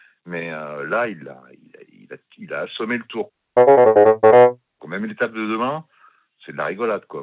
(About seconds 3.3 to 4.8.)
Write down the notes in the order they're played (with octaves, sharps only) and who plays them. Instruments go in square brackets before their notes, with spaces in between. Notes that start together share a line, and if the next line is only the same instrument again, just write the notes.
[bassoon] B2
C#3
B2
A2
G#2
A2
A2
B2